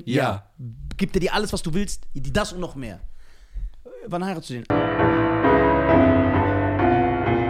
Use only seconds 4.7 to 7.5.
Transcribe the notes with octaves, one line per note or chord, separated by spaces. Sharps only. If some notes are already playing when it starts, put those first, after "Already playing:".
Already playing: A#1 G#2 E3 D4
A#1 A2 E3
C#2 C#3 E3 D#4
G1 F2 D3 E4
G1 G2 D3
C2 B2 F4
C2 A#2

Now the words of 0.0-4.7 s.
Ja. Gibt er dir alles, was du willst? Das und noch mehr. Wann heiratest du den?